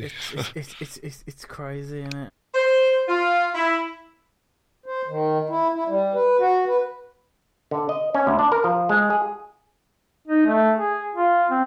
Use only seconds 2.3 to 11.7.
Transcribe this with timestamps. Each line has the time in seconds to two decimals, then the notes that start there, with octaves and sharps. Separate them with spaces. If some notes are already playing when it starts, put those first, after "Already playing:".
2.53 C5
3.07 F4
3.54 E4
4.86 C5
5.08 D#3
5.49 E4
5.73 E4
5.88 G3
6.14 B4
6.39 F#4
6.67 B4
7.71 D3
7.89 D#5
8.15 C#4
8.27 D2
8.39 D4
8.52 A#4
8.64 F3
8.89 G#3
9.10 G#4
10.28 D#4
10.46 A3
10.76 G#4
11.15 F4
11.50 C4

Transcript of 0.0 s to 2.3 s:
It's, it's, it's, it's, it's crazy, isn't it?